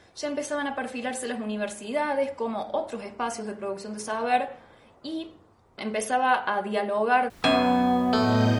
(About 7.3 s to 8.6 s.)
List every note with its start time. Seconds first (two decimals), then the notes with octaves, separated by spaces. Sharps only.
7.44 F#2 B3 G#5
8.13 A2 A3 D#5 G6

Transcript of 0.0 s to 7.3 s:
ya empezaban a perfilarse las universidades como otros espacios de producción de saber y empezaba a dialogar,